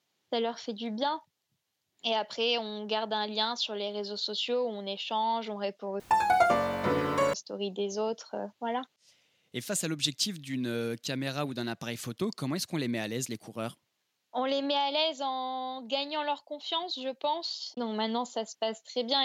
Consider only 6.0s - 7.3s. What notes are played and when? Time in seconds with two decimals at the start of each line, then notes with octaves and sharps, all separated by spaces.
6.11 A5
6.20 G#5
6.30 F#5
6.40 F5
6.50 F#1 D5
6.84 F#2 D3 B4
7.18 C#5